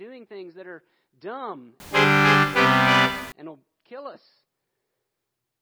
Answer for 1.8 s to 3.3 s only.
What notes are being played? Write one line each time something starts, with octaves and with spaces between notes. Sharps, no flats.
D3 G3 D4 G#4 C5
G#4 C5
C3 G3 B3 G4 B4
B4 D5